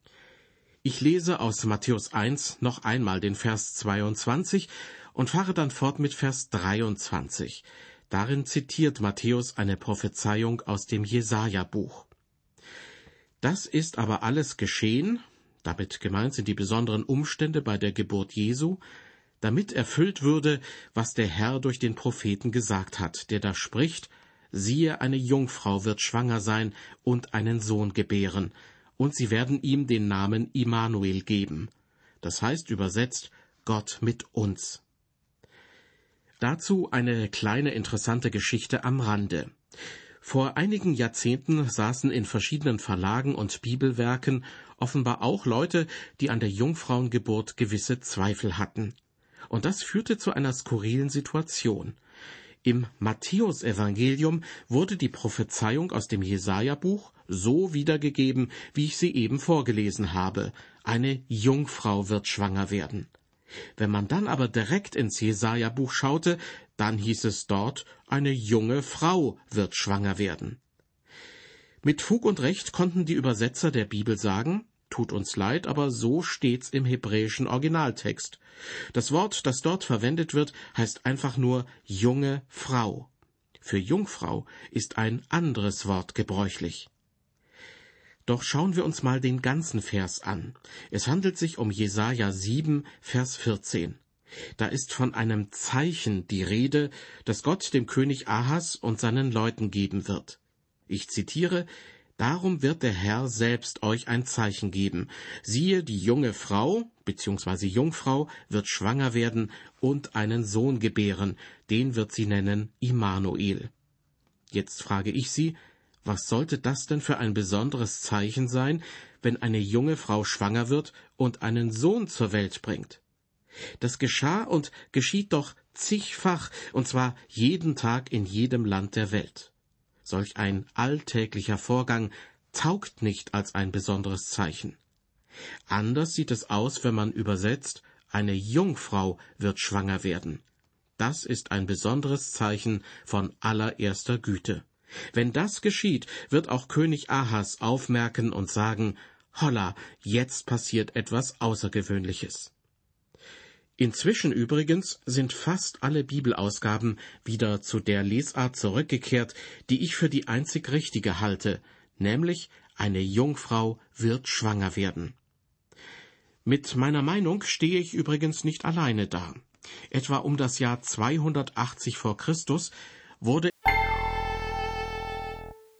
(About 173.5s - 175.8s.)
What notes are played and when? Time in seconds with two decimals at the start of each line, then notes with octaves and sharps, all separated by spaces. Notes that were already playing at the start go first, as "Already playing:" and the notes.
173.66 E1 A4 G5 A5 C7